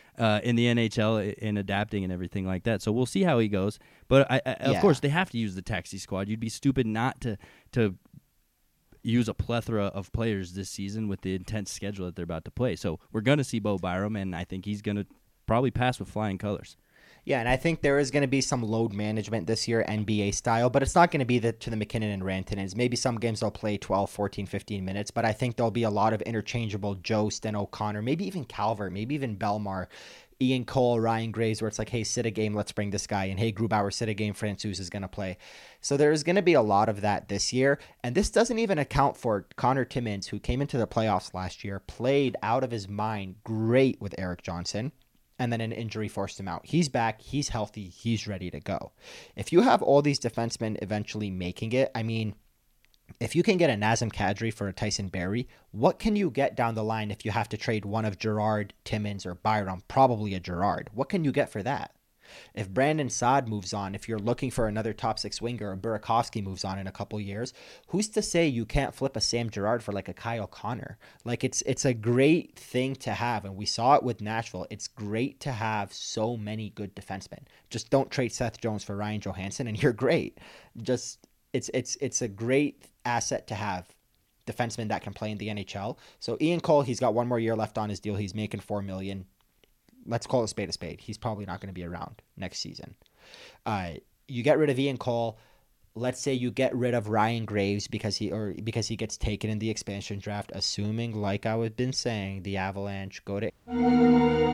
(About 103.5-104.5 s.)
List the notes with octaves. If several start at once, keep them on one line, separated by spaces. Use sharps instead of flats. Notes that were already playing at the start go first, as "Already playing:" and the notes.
D#2 B3 A#4 F5 F#5 F6